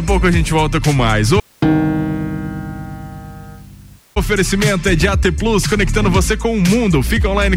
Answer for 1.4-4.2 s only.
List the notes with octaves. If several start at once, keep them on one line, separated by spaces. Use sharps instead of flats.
G1 C2 D#3